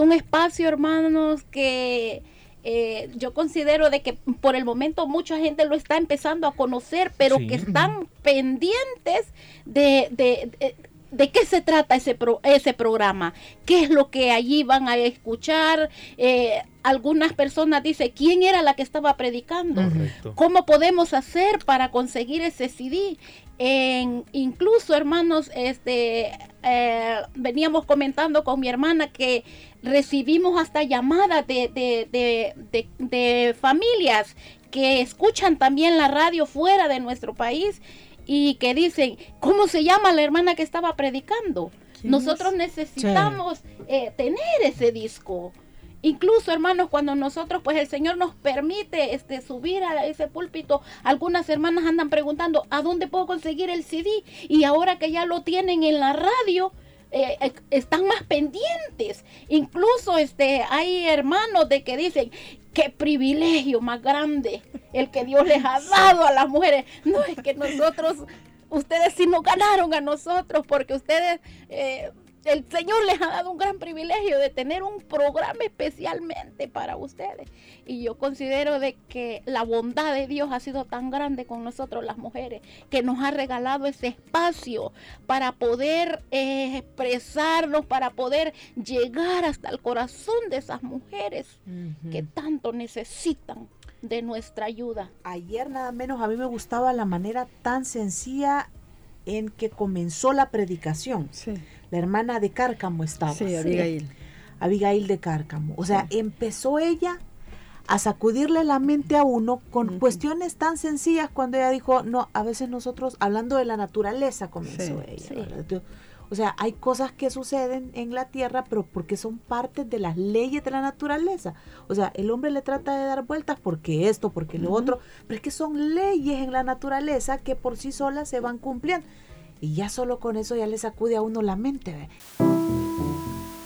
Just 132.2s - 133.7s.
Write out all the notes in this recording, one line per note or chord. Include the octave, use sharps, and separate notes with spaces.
C3 E3 G3 E4
E1
E2 D3 F3
F1